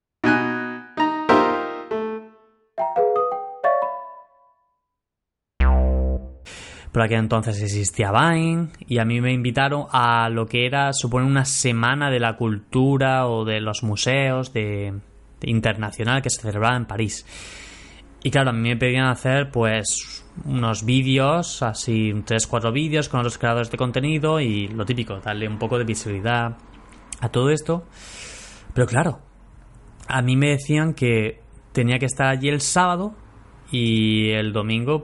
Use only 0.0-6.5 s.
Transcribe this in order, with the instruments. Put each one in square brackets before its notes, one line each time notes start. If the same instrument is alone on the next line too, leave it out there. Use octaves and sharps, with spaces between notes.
[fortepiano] B2 D#4 G#5 F#6
D#4 A#5
D#4 F4 G4 A#4 C5 E5
A3
[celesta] E5 G5 A#5
G#4 B4 F5
B4 D#6
G5
C#5 D5 E5 F5 C#6 A6
B5
[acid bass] C2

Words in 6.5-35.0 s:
Por aquel entonces existía Vine y a mí me invitaron a lo que era, supone, una semana de la cultura o de los museos de, internacional que se celebraba en París. Y claro, a mí me pedían hacer pues unos vídeos, así 3-4 vídeos con los creadores de contenido y lo típico, darle un poco de visibilidad a todo esto. Pero claro, a mí me decían que tenía que estar allí el sábado y el domingo